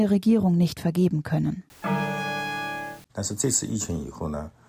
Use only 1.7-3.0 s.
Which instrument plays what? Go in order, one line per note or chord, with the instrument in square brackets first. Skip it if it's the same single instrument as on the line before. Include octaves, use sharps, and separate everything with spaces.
[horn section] A2 D4 G#5 [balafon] D3 F#3 G3